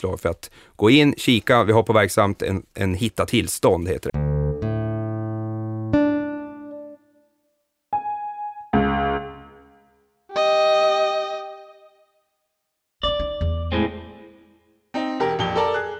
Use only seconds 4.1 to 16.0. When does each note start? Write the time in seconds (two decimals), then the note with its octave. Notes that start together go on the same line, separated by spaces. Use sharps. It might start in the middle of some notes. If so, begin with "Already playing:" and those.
4.14 D2
4.62 A2
5.93 D4
7.93 G#5
8.73 C#2
10.32 G4 D#5
13.03 D#4 E4 D5
13.19 D#4
13.41 E2
13.72 A2 G#3 C4
14.94 C4 D#4
15.20 E1 G4 A#4
15.39 A#1 F2 G4 G7
15.56 A4 A#4 D5 A5 A#5
15.74 G#4 F#6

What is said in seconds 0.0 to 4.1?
slag för att gå in, kika, vi har på Verksamt en, en hitta tillstånd heter